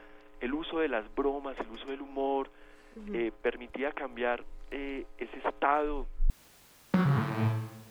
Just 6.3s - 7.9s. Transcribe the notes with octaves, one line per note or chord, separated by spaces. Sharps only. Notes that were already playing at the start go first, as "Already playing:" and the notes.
F#3
C#3
A2